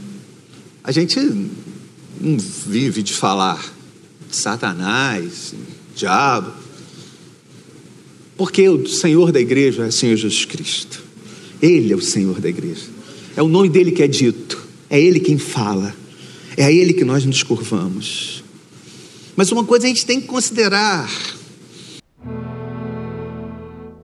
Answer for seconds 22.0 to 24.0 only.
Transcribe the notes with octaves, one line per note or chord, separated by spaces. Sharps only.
E2 B2 A3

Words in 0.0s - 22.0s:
A gente não vive de falar de Satanás, diabo, porque o Senhor da igreja é o Senhor Jesus Cristo. Ele é o Senhor da igreja. É o nome dele que é dito. É Ele quem fala. É a Ele que nós nos curvamos. Mas uma coisa a gente tem que considerar: